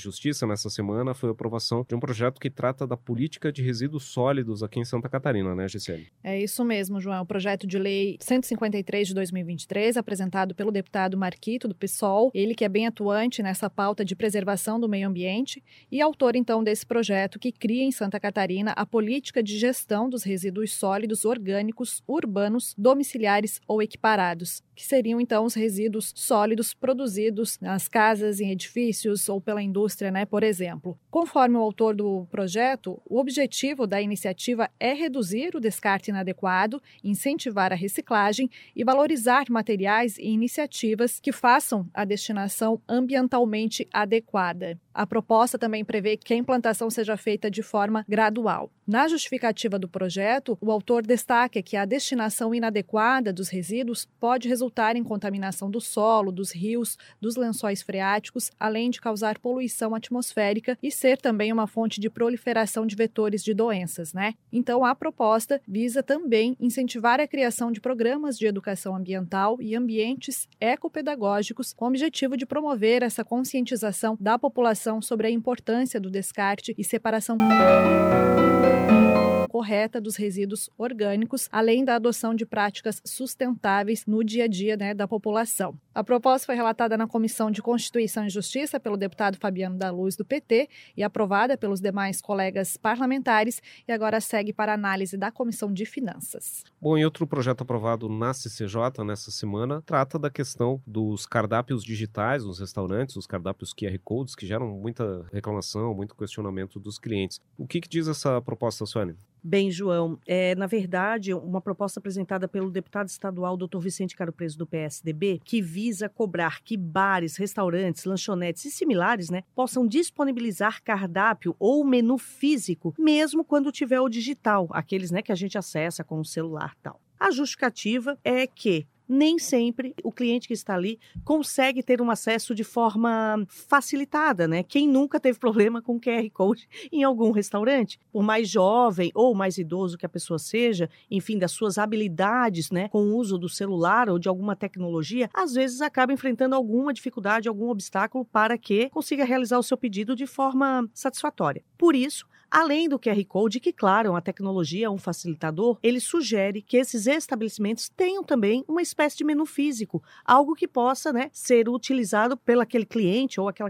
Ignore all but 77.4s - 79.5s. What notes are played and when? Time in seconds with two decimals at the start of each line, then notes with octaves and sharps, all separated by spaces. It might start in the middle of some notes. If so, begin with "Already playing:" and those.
Already playing: A3 G5
77.50 E5
77.59 F#2
77.68 D#5
77.85 D#4 E4
78.11 B2
78.37 C4 E4
78.63 D#4 C5
78.89 A3 D#5
79.15 D#4 C6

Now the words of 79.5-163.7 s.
correta dos resíduos orgânicos, além da adoção de práticas sustentáveis no dia a dia né, da população. A proposta foi relatada na Comissão de Constituição e Justiça pelo deputado Fabiano da Luz, do PT, e aprovada pelos demais colegas parlamentares, e agora segue para análise da Comissão de Finanças. Bom, e outro projeto aprovado na CCJ nessa semana trata da questão dos cardápios digitais nos restaurantes, os cardápios QR Codes, que geram muita reclamação, muito questionamento dos clientes. O que, que diz essa proposta, Sônia? Bem, João, é, na verdade, uma proposta apresentada pelo deputado estadual Dr. Vicente Caro Preso do PSDB, que visa cobrar que bares, restaurantes, lanchonetes e similares né, possam disponibilizar cardápio ou menu físico, mesmo quando tiver o digital, aqueles né, que a gente acessa com o celular tal. A justificativa é que nem sempre o cliente que está ali consegue ter um acesso de forma facilitada, né? Quem nunca teve problema com QR Code em algum restaurante? Por mais jovem ou mais idoso que a pessoa seja, enfim, das suas habilidades, né, com o uso do celular ou de alguma tecnologia, às vezes acaba enfrentando alguma dificuldade, algum obstáculo para que consiga realizar o seu pedido de forma satisfatória. Por isso, Além do QR Code, que, claro, a tecnologia é um facilitador, ele sugere que esses estabelecimentos tenham também uma espécie de menu físico, algo que possa né, ser utilizado pelo aquele cliente ou aquela